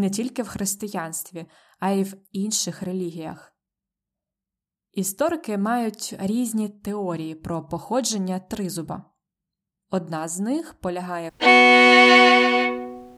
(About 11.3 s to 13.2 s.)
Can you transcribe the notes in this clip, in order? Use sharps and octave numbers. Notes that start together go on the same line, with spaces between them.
B3 F#4